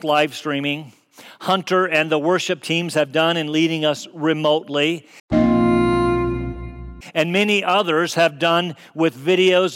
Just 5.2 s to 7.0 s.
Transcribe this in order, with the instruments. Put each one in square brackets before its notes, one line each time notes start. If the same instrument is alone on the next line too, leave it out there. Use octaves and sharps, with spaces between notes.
[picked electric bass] B1 F3 C4 [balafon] A#3 D#4 D#5 [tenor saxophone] F4